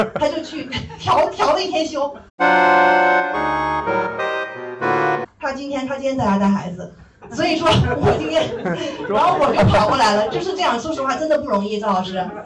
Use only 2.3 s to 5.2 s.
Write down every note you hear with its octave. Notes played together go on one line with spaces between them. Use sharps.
F#3 D4 F4 C5 F#5
D2 D#4 G#4 C#6
A2 F#3 G3 A#4
G4 C5 D#5 D#6
B2
A2 D3 A#3 F4 F#4 B4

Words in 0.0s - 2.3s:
他就去调调了一天休，